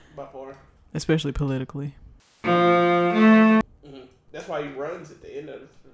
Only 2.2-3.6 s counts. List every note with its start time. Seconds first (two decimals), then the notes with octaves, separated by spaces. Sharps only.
2.43 F3
3.13 A3